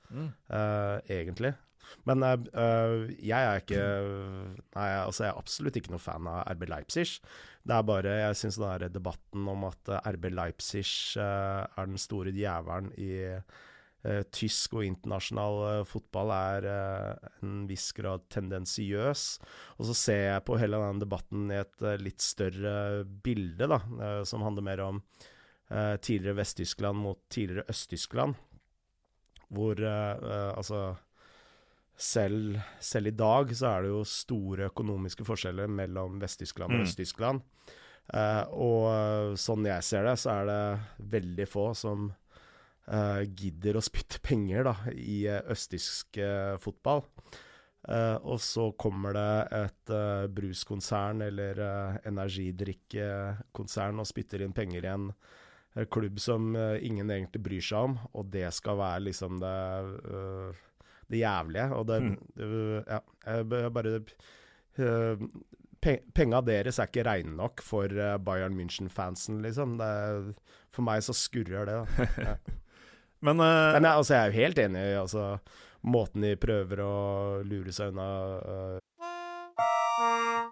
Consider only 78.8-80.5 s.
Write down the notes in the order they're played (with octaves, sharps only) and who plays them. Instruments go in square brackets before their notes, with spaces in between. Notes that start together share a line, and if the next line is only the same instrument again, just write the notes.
[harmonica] F4
[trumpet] E5 [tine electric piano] F5 [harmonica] A#5 D6
[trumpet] A#3